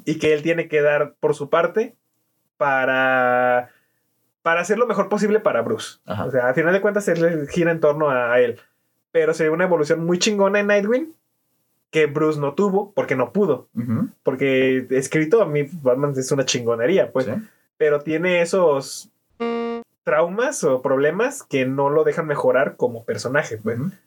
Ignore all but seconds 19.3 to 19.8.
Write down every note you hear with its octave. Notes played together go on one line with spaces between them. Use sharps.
A#3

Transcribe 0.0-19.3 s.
y que él tiene que dar por su parte para, para hacer lo mejor posible para Bruce. Ajá. O sea, al final de cuentas él gira en torno a, a él. Pero se ve una evolución muy chingona en Nightwing que Bruce no tuvo porque no pudo. Porque escrito a mí Batman es una chingonería, pues. Sí. Pero tiene esos